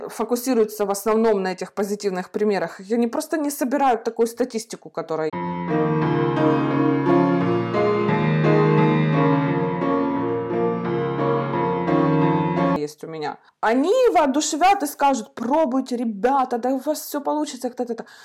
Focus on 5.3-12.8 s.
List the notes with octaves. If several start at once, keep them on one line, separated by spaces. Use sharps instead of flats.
F2
D#3 A#3 D#4
C#2
C#3 A#3 D#4
C#3
F3 C#4 F4
A#2
G#3 F4
D#2
D#3 G#3 F4
D#2
C#3 A#3 C#4
F2
F3 A#3 C#4
A#2
F3 A#3
C#2
C#3 A#3 C#4
F2
D#3 C#4 F4
F2
F3 C#4 F4